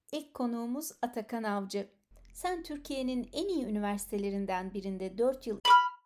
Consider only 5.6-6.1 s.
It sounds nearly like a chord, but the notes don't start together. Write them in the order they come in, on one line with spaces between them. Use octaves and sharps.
B5 D6 F6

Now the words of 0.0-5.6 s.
İlk konuğumuz Atakan Avcı. Sen Türkiye'nin en iyi üniversitelerinden birinde 4 yıl